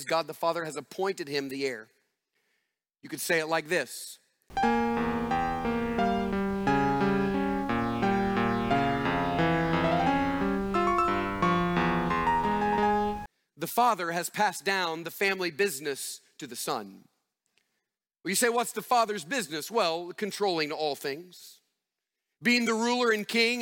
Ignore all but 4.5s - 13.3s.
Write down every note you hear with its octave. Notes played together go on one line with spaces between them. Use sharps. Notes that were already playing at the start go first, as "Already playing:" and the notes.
G5
A#3 G#5
E2
E2 G5
A#3
G3 F5
G3
C#3 G#5
G3
C#4
A#2
G3 G5
A#2
C#3 F5
F2
E3
F2
E5
F5
G5
C#4 G#5
G3
F4 E6
C#6
E6
G2
F3 C#6
E2
E2 C6
A#5
G#3 A#5
G#5
A#5
G#3
G#5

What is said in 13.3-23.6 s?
The Father has passed down the family business to the Son. Well, you say, What's the Father's business? Well, controlling all things. Being the ruler and king